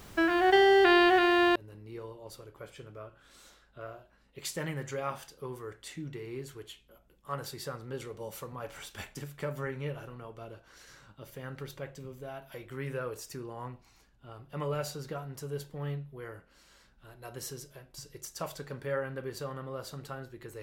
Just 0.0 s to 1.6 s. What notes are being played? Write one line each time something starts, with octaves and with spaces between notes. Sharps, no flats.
E4
F4
F#4
G4
F4
F#4
F4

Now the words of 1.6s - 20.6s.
And then Neil also had a question about uh, extending the draft over two days, which honestly sounds miserable from my perspective covering it. I don't know about a, a fan perspective of that. I agree, though, it's too long. Um, MLS has gotten to this point where uh, now this is it's, it's, tough to compare NWSL and MLS sometimes because they